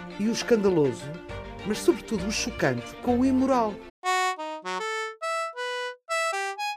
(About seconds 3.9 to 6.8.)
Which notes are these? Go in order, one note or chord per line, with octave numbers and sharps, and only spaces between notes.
F#4
D#4
F#3
A4
E5
B4
E5
G4
G#5